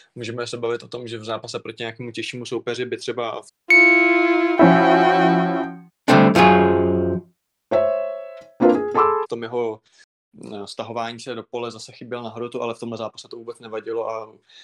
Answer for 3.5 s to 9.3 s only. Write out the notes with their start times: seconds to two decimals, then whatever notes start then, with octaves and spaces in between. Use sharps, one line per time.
3.70 E4 F4 C#7
4.59 F3 C#4 E4 F#4 G5
6.08 D3 G3 A3 C4 D4
6.35 F#2 F3 F#3 F4 G#4
7.71 C5 C#5 E5
8.60 A#3 C4 D4 F4 A#4 B4
8.75 G#4
8.94 G#4 A4 B5 C6 D6 E6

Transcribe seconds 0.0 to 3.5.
můžeme se bavit o tom, že v zápase proti nějakému těžšímu soupeři by třeba v